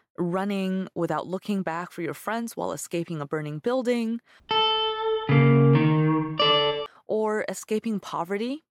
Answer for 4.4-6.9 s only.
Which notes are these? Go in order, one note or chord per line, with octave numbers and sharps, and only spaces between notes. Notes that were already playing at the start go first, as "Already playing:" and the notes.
A4
C#3 A#3
D#3
A4 D5